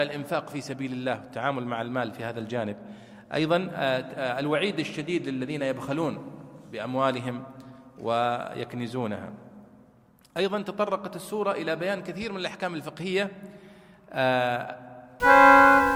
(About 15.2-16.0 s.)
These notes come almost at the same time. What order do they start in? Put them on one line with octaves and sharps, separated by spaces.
B4 C#4 C5